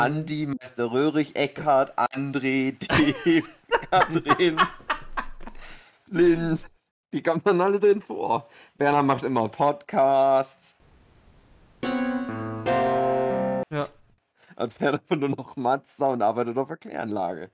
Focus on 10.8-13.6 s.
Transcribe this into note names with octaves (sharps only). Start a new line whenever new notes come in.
B3 C4 C#5 F#5 B5
A2
C3 A#3 F4 G4 C5 F#5
G3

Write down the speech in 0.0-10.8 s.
Andi, Meister Röhrig, Eckhard, André, Dave, Katrin, Lind. Die kommen dann alle drin vor. Werner macht immer Podcasts.